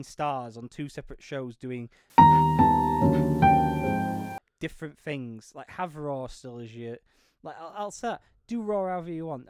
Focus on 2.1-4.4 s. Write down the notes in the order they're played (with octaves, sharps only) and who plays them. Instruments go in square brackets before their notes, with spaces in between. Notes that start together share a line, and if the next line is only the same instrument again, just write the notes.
[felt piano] D#2 D#3 G3 B3 [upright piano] A#5
[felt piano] D#2 D#3 G3 B3 [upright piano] A5
[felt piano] D#2 D3 F#3 A#3 C#4
[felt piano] D#2 D3 F#3 A#3 C#4 [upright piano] G5
[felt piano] G#2 F3 G#3 C4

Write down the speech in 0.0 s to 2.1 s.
stars on two separate shows doing